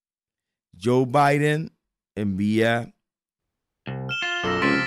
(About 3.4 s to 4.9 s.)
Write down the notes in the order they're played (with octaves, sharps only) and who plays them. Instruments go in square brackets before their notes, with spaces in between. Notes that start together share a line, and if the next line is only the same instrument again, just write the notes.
[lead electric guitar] C2
[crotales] F6 E7 G7
[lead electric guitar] F4
[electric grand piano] B1 F4 A4 [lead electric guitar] F#2 [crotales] D6 E6 A#6
[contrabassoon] C#2 [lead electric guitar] C3 F3 [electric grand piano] C6 [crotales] A6 B6 D7